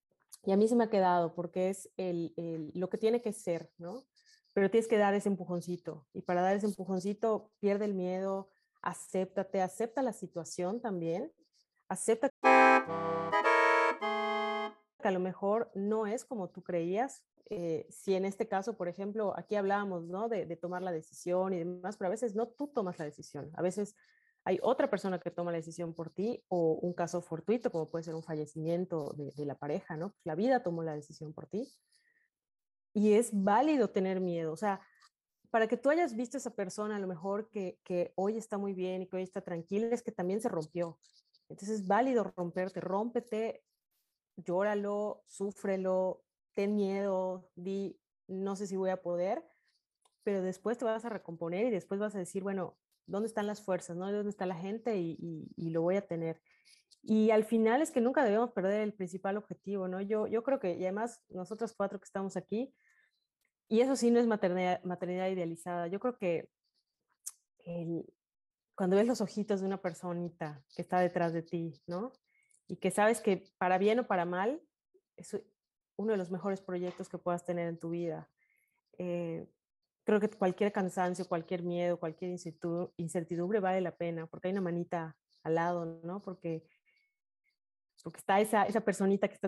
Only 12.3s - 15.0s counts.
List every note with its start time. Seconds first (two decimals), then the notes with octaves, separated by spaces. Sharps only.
12.44 C4 E4 G4 A4 C5 G#5
12.87 G2 E3
13.32 E4 G#4 D#5 B5
13.44 E4 A4 A#4 C#5 D#5 A5
14.02 A3 G#4 C6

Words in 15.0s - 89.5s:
que a lo mejor no es como tú creías. Eh, si en este caso, por ejemplo, aquí hablábamos, ¿no? De, de tomar la decisión y demás, pero a veces no tú tomas la decisión, a veces hay otra persona que toma la decisión por ti o un caso fortuito, como puede ser un fallecimiento de, la pareja, ¿no? La vida tomó la decisión por ti. Y es válido tener miedo, o sea, para que tú hayas visto esa persona a lo mejor que, que hoy está muy bien y que hoy está tranquila, es que también se rompió. Entonces es válido romperte, rómpete, llóralo, súfrelo, ten miedo, di, no sé si voy a poder, pero después te vas a recomponer y después vas a decir, bueno, dónde están las fuerzas, ¿no? ¿Dónde está la gente? Y, lo voy a tener. Y al final es que nunca debemos perder el principal objetivo, ¿no? Yo, yo creo que, y además nosotros cuatro que estamos aquí, y eso sí no es maternidad, maternidad idealizada, yo creo que cuando ves los ojitos de una personita que está detrás de ti, ¿no? Y que sabes que para bien o para mal, es uno de los mejores proyectos que puedas tener en tu vida. Eh, creo que cualquier cansancio, cualquier miedo, cualquier incertidumbre vale la pena, porque hay una manita al lado, ¿no? Porque, porque está esa, esa personita que estás